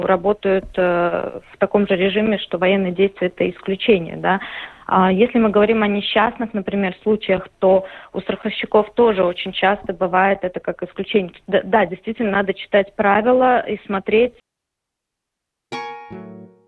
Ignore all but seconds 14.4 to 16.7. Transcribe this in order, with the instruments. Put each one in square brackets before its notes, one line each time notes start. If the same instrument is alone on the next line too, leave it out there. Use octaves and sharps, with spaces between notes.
[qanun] A#4 G#5 C#6
[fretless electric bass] A2 F#3 A3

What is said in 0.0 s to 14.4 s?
работают э, в таком же режиме, что военные действия это исключение, да, если мы говорим о несчастных, например, случаях, то у страховщиков тоже очень часто бывает это как исключение. Да, действительно, надо читать правила и смотреть,